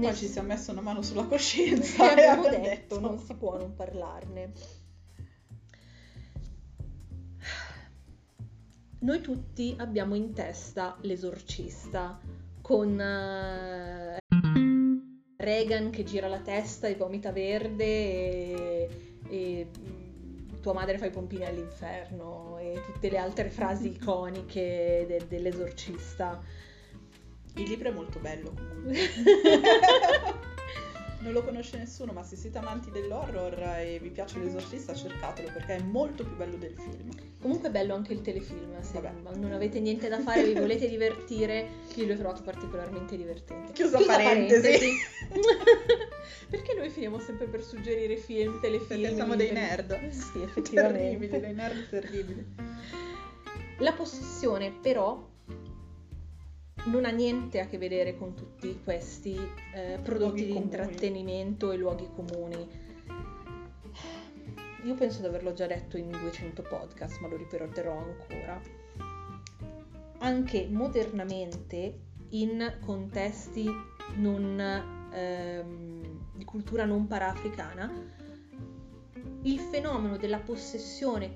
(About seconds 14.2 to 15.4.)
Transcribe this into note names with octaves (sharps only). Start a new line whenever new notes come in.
F3
D#3
C4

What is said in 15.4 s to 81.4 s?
Reagan che gira la testa e vomita verde e, e, mm, tua madre fa i pompini all'inferno e tutte le altre frasi iconiche de- dell'esorcista. Il libro è molto bello comunque. non lo conosce nessuno, ma se siete amanti dell'horror e vi piace l'esorcista, cercatelo perché è molto più bello del film. Comunque è bello anche il telefilm, se Vabbè. non avete niente da fare, vi volete divertire, io l'ho trovato particolarmente divertente. Chiusa parentesi. Perché noi finiamo sempre per suggerire film, telefilm? Perché siamo dei nerd. Sì, effettivamente. Terribili, dei nerd terribili. La possessione però non ha niente a che vedere con tutti questi eh, prodotti Luoghi di comuni. intrattenimento e luoghi comuni. Io penso di averlo già detto in 200 podcast, ma lo ripeterò ancora. Anche modernamente, in contesti non, ehm, di cultura non parafricana, il fenomeno della possessione